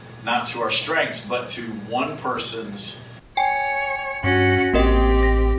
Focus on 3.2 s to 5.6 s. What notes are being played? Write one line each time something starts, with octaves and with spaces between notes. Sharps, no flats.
C#5 G5 G#5
G2 C#4 F#4
A1 A#3 C4 G4 A#4 D#5
A#6